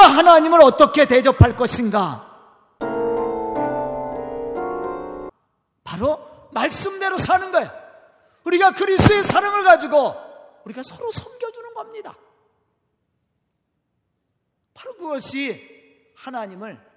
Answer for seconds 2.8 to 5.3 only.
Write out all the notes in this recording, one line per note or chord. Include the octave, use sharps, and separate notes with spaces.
A2 C#3 A#3 A#5
C5 F#5 A5
C3 B3 D4 A5
G#4 A#4
F#3 F4 F#4
F#4 C5